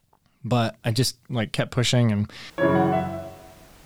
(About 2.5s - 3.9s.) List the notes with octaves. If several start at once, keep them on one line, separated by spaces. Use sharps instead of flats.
F#2 C#3 E3 C#5
F#5
E5